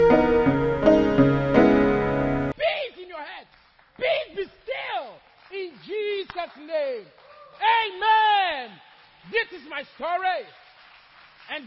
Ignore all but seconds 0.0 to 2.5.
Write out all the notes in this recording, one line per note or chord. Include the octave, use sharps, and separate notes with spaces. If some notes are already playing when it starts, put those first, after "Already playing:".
Already playing: E3 A#4
B3 D#4
C#3
G#3 D#4
C#3
G#3 B3 E4